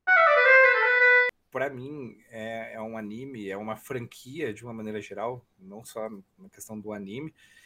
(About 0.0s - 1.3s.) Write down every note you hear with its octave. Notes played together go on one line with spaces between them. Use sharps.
F#5
E5
D5
B4
C5
B4
A4
B4
B4